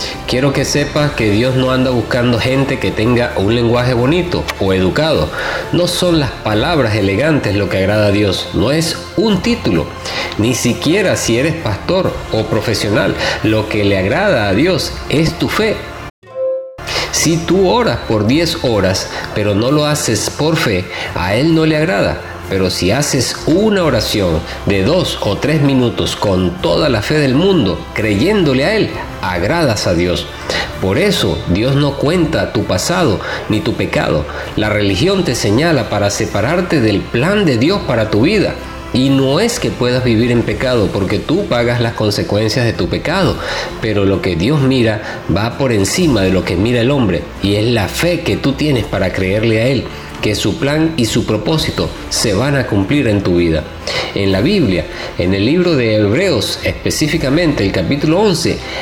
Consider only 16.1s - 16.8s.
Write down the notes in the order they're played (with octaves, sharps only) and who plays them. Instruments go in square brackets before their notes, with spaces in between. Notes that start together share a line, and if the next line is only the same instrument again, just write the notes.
[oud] F#4
C5
E4